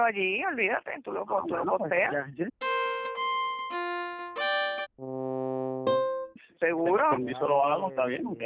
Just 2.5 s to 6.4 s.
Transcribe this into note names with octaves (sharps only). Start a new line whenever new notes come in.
A#4 C5
C6
F4
D5 G5
C3
C5